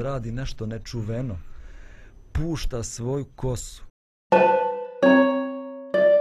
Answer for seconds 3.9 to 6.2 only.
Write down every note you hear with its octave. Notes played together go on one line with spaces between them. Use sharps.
B4 C5 A5
C4 C#5 A#5
D5